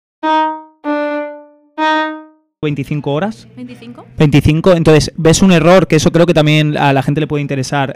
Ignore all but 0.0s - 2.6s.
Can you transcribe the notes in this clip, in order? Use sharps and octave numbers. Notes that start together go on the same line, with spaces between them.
D#4
D4
D#4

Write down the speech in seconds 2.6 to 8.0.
25 horas. 25. 25, entonces, ¿ves un error? Que eso creo que también a la gente le puede interesar.